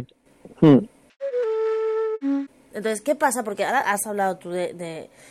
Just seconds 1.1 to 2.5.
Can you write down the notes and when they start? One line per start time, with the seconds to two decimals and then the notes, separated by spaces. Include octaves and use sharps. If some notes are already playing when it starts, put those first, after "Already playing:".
1.21 C#5
1.32 B4
1.43 A4
2.22 C#4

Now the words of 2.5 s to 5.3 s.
Entonces, ¿qué pasa? Porque ahora has hablado tú de, de,